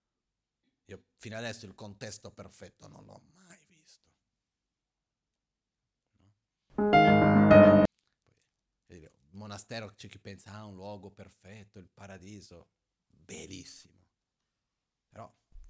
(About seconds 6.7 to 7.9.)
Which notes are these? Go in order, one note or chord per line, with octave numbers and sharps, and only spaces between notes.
G#3
D#3 F5
G#1
G#1
G#2
G1 D#5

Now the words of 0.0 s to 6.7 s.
Io fino adesso il contesto perfetto non l'ho mai visto. No?